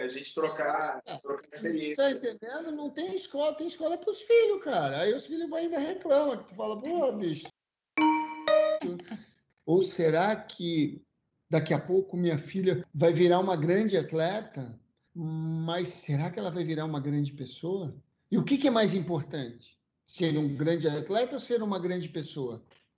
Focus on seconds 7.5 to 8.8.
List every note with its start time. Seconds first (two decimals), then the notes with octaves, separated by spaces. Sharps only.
7.98 D#4 A#5
8.48 D5 D#5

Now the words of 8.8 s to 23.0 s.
Tu... Ou será que daqui a pouco minha filha vai virar uma grande atleta? Mas será que ela vai virar uma grande pessoa? E o que, que é mais importante? Ser um grande atleta ou ser uma grande pessoa?